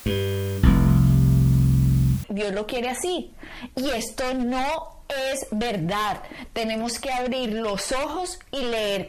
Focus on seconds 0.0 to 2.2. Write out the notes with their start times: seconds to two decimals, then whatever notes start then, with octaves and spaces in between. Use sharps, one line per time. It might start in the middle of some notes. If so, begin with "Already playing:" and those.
0.06 G2
0.63 F1 C2